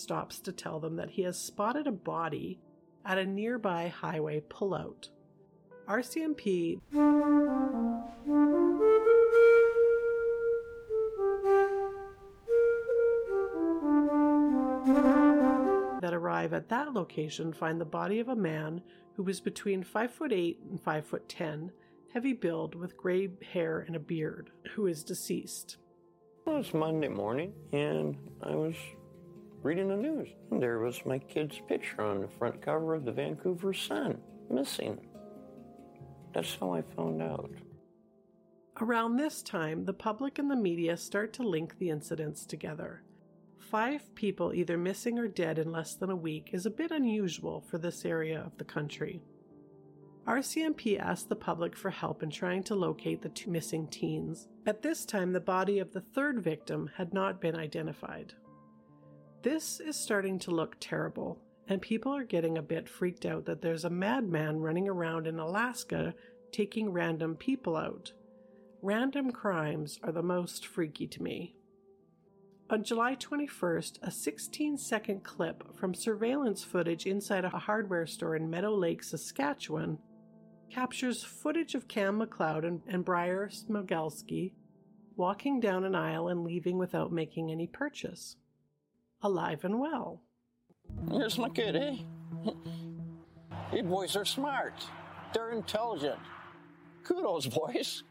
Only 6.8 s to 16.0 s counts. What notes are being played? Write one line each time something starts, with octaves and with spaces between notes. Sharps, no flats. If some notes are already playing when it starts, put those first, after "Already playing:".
D4
D4
C4
A#3
D4
F4
A4
A#4
A#4
A#4
A4
G4
G4
A#4
C5
A#4
G4
E4
D4
D4
C4
C4
D4
C4
D4
C4
G4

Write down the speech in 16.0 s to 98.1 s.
that arrive at that location find the body of a man who was between 5 foot 8 and 5 foot 10, heavy build with gray hair and a beard, who is deceased. Well, was Monday morning, and I was reading the news, and there was my kid's picture on the front cover of the Vancouver Sun, missing. That's how I found out. Around this time, the public and the media start to link the incidents together. Five people either missing or dead in less than a week is a bit unusual for this area of the country. RCMP asked the public for help in trying to locate the two missing teens. At this time, the body of the third victim had not been identified. This is starting to look terrible, and people are getting a bit freaked out that there's a madman running around in Alaska taking random people out. Random crimes are the most freaky to me. On July 21st, a 16 second clip from surveillance footage inside a hardware store in Meadow Lake, Saskatchewan, captures footage of Cam McLeod and, and Briar Schmegelski walking down an aisle and leaving without making any purchase. Alive and well. Here's my kid, eh? You boys are smart. They're intelligent. Kudos, boys.